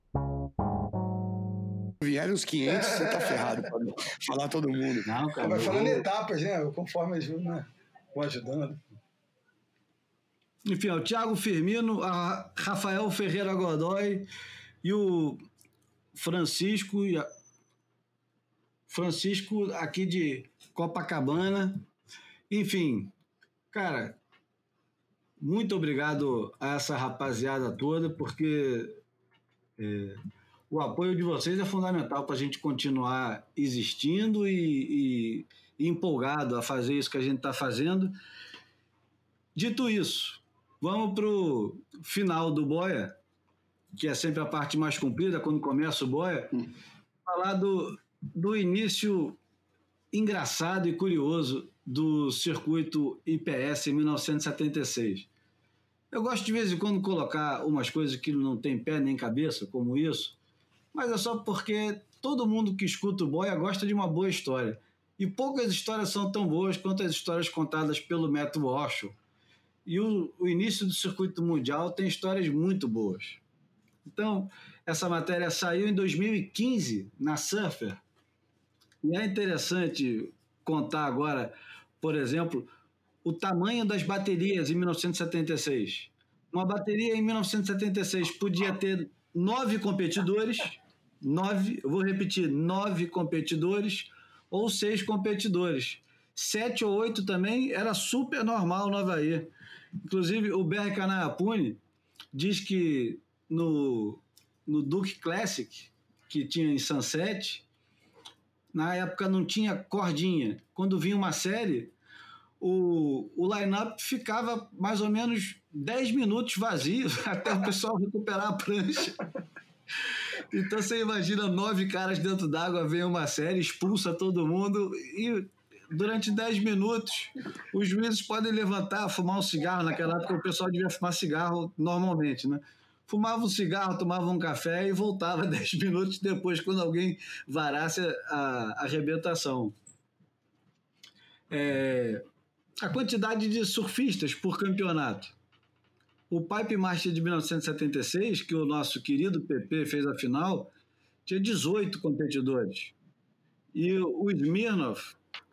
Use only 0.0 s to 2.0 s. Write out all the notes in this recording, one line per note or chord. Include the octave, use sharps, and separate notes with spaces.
C#2 C#3
D#1 D2 G#2 G3
G#2 F#3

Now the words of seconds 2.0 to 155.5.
vierem os 500, você tá ferrado pra falar todo mundo. Não, cara. Vai falando etapas, né? Conforme eles né? vão ajudando. Enfim, o Thiago Firmino, a Rafael Ferreira Godoy e o Francisco, Francisco aqui de Copacabana. Enfim, cara, muito obrigado a essa rapaziada toda, porque é, o apoio de vocês é fundamental para a gente continuar existindo e, e, e, empolgado a fazer isso que a gente está fazendo. Dito isso, vamos para o final do Boia, que é sempre a parte mais comprida quando começa o Boia, hum. falar do, do início engraçado e curioso do circuito IPS em 1976. Eu gosto de vez em quando colocar umas coisas que não tem pé nem cabeça, como isso, mas é só porque todo mundo que escuta o Boia gosta de uma boa história. E poucas histórias são tão boas quanto as histórias contadas pelo Matt Walsh. E o, o início do circuito mundial tem histórias muito boas. Então, essa matéria saiu em 2015 na Surfer e é interessante contar agora, por exemplo, o tamanho das baterias em 1976. Uma bateria em 1976 podia ter nove competidores, nove, eu vou repetir, nove competidores ou seis competidores. Sete ou oito também era super normal no Havaí. Inclusive, o Berry Canaiapune diz que no, no Duke Classic, que tinha em Sunset, na época não tinha cordinha. Quando vinha uma série, o, o line-up ficava mais ou menos 10 minutos vazio até o pessoal recuperar a prancha. Então você imagina nove caras dentro d'água, vem uma série, expulsa todo mundo e durante 10 minutos os juízes podem levantar, fumar um cigarro. Naquela época o pessoal devia fumar cigarro normalmente, né? Fumava um cigarro, tomava um café e voltava 10 minutos depois, quando alguém varasse a arrebentação. É, a quantidade de surfistas por campeonato. O Pipe Master de 1976, que o nosso querido PP fez a final, tinha 18 competidores. E o Smirnov,